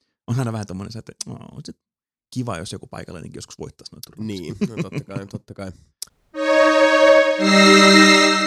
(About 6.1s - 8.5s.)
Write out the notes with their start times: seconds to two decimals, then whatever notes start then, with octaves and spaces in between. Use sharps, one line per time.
6.32 D#4 C#5
7.37 G3 D#4 E6 A#6 C7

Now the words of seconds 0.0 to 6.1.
on aina vähän tommonen että no, on se kiva, jos joku paikallinenkin joskus voittaisi noita turnauksia. Niin, no totta kai, totta kai.